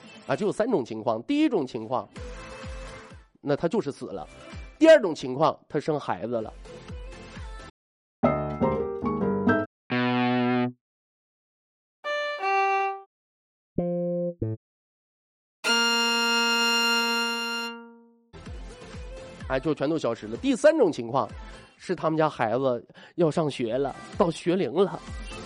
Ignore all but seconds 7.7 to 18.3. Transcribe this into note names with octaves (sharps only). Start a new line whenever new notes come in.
D2 A3 D#5 E6 C7
E1 D2 G4 C5 A#5 C6
G4 A#4
D#2 G#3 C#6
G1 G2 G#4 A#4
G#2 D#4 A4 E5 E6 G6
B2
D5
G4
F3
A2
A#3 F6